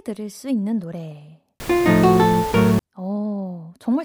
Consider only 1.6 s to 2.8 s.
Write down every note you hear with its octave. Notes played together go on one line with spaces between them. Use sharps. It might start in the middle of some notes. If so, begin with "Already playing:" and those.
F4
A2 F3 A3 D#4
F#4
A4
A2 F#3 A3 A#4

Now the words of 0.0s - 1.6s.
들을 수 있는 노래.